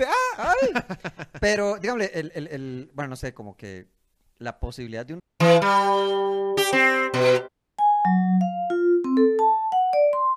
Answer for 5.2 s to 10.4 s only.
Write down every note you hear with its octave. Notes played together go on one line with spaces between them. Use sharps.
E3
G3
G4
C4
B2
G#5
F#3
F5
F4
C4
A4
A5
F#5
D5
C6